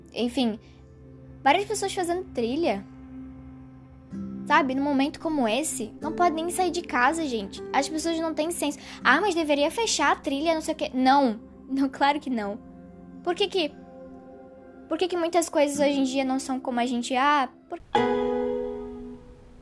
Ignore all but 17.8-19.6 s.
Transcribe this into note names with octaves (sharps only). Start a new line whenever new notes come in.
B3 G#4 A#4 B4 G#5